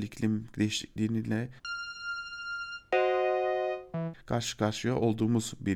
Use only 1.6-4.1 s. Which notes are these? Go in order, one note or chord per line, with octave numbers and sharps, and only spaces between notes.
F6
F#4 C5 D#5 F#5
E3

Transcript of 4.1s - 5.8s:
karşı karşıya olduğumuz bir